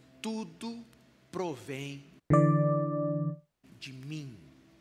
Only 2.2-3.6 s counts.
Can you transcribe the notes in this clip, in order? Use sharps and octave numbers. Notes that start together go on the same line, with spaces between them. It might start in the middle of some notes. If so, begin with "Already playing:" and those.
D3 E3 D5